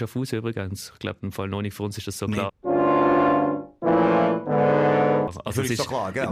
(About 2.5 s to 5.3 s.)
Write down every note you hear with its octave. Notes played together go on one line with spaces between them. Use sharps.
D2 G2 C#4 D4 F4
A#2 E3 F3 A3 C#4 E4
G#2 D3 B3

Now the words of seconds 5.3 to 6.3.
Nicht, also es ist so klar, genau.